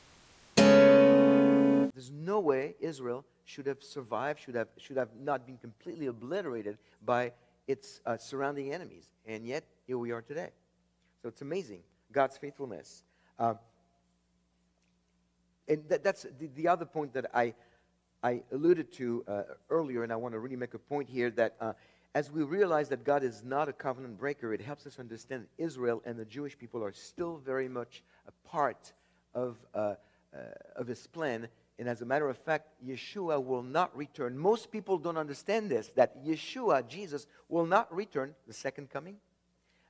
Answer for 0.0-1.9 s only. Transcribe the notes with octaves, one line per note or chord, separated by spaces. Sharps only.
C#3 G#3 A3 B3 C#4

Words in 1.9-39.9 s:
There's no way Israel should have survived, should have, should have not been completely obliterated by its uh, surrounding enemies. And yet, here we are today. So it's amazing, God's faithfulness. Uh, and that, that's the, the, other point that I, I alluded to uh, earlier, and I want to really make a point here that uh, as we realize that God is not a covenant breaker, it helps us understand Israel and the Jewish people are still very much a part of, uh, uh of his plan. And as a matter of fact, Yeshua will not return. Most people don't understand this that Yeshua, Jesus, will not return the second coming